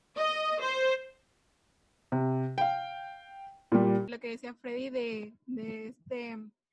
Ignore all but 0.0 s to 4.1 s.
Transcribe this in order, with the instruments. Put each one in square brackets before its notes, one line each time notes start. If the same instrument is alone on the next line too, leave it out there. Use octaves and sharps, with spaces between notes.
[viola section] D#5
C5
[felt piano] C3
F5 G5
A#2 G3